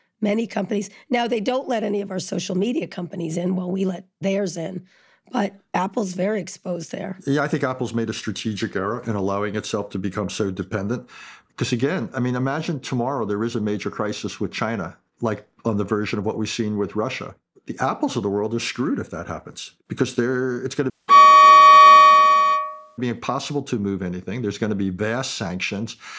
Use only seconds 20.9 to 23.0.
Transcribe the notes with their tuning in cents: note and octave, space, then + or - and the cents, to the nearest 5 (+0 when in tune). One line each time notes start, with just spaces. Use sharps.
D#5 -20 C#6 +35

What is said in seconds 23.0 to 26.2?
be impossible to move anything. There's going to be vast sanctions.